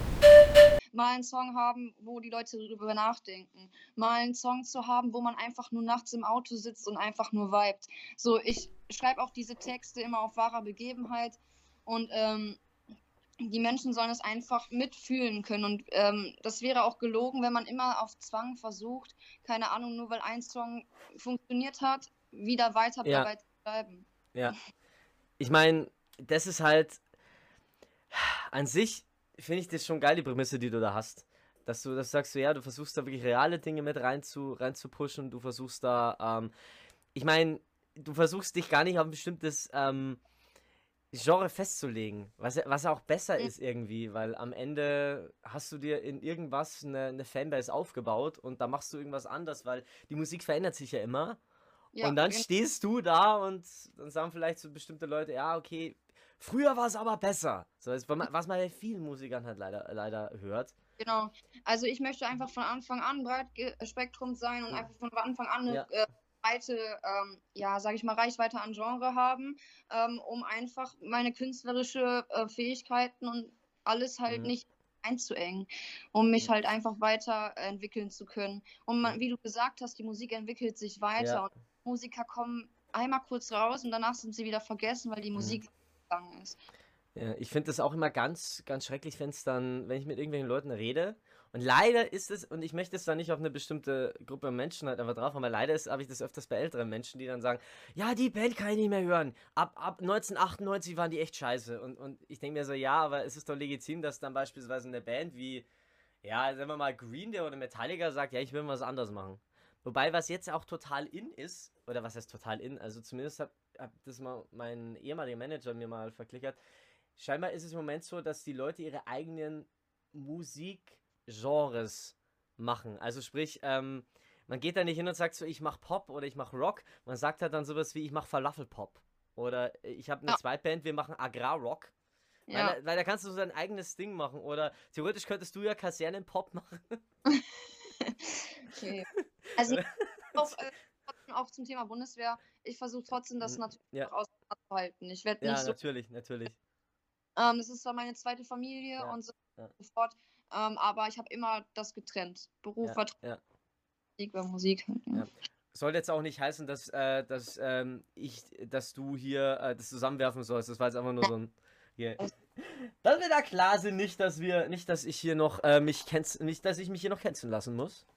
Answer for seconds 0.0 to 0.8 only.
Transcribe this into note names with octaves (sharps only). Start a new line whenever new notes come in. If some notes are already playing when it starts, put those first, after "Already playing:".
D5
D5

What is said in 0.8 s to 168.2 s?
Mal einen Song haben, wo die Leute darüber nachdenken. Mal einen Song zu haben, wo man einfach nur nachts im Auto sitzt und einfach nur vibet. So, ich schreibe auch diese Texte immer auf wahrer Begebenheit und ähm, die Menschen sollen es einfach mitfühlen können. Und ähm, das wäre auch gelogen, wenn man immer auf Zwang versucht, keine Ahnung, nur weil ein Song funktioniert hat, wieder weiter Ja. dabei zu bleiben. Ja. Ich meine, das ist halt an sich finde ich das schon geil, die Prämisse, die du da hast. Dass du das sagst, so, ja, du versuchst da wirklich reale Dinge mit rein zu, rein zu pushen, du versuchst da, ähm, ich meine, du versuchst dich gar nicht auf ein bestimmtes ähm, Genre festzulegen, was, was auch besser Mhm. ist irgendwie, weil am Ende hast du dir in irgendwas eine, eine Fanbase aufgebaut und da machst du irgendwas anders, weil die Musik verändert sich ja immer. Ja, und dann gen- stehst du da und dann sagen vielleicht so bestimmte Leute, ja, okay, früher war es aber besser. So, das, was man bei vielen Musikern halt leider, leider hört. Genau. Also ich möchte einfach von Anfang an breit Spektrum sein und Ja. einfach von Anfang an eine Ja. äh, breite, ähm, ja, sage ich mal, Reichweite an Genre haben, ähm, um einfach meine künstlerische äh, Fähigkeiten und alles halt Mhm. nicht einzuengen, um mich halt einfach weiter äh, entwickeln zu können. Und man, wie du gesagt hast, die Musik entwickelt sich weiter Ja. Musiker kommen einmal kurz raus und danach sind sie wieder vergessen, weil die mhm. Musik gegangen ist. Ja, ich finde das auch immer ganz, ganz schrecklich, wenn es dann, wenn ich mit irgendwelchen Leuten rede. Und leider ist es, und ich möchte es da nicht auf eine bestimmte Gruppe Menschen halt einfach drauf, aber leider habe ich das öfters bei älteren Menschen, die dann sagen, ja, die Band kann ich nicht mehr hören. Ab, ab 1998 waren die echt scheiße. Und, und ich denke mir so, ja, aber es ist doch legitim, dass dann beispielsweise eine Band wie, ja, sagen wir mal, Green Day oder Metallica sagt, ja, ich will was anderes machen. Wobei, was jetzt auch total in ist, oder was heißt total in, also zumindest hat, hat das mal mein ehemaliger Manager mir mal verklickert, scheinbar ist es im Moment so, dass die Leute ihre eigenen Musikgenres machen. Also sprich, ähm, man geht da nicht hin und sagt so, ich mach Pop oder ich mach Rock. Man sagt halt dann sowas wie, ich mach Falafelpop. Oder ich habe eine ja. Zweitband, wir machen Agrarrock. Ja. Weil, weil, da kannst du so dein eigenes Ding machen. Oder theoretisch könntest du ja Kasernenpop machen. okay. Also auch, äh, auch, zum Thema Bundeswehr, ich versuche trotzdem das natürlich ja. auch auszuhalten. Ich werde nicht ja, natürlich, natürlich. Ähm, das ist zwar meine zweite Familie ja, und so ja. fort, ähm, aber ich habe immer das getrennt. Beruf war ja, Musik war Musik. Halt, Soll jetzt auch nicht heißen, dass, äh, dass, ähm, ich, dass du hier äh, das zusammenwerfen sollst. Das war jetzt einfach nur so ein. Hier. Dass wir da klar sind, nicht, dass wir, nicht, dass ich hier noch äh, mich kennst, nicht, dass ich mich hier noch canceln lassen muss.